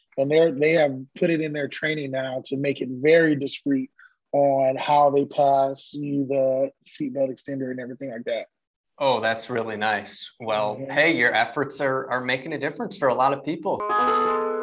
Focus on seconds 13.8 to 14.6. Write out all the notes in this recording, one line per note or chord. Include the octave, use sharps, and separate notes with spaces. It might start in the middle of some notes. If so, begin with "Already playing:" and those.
Already playing: G#3
G#4
B3
A4
G#3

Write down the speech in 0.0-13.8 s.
and they're they have put it in their training now to make it very discreet on how they pass you the seatbelt extender and everything like that. Oh, that's really nice. Well, mm-hmm. hey, your efforts are are making a difference for a lot of people.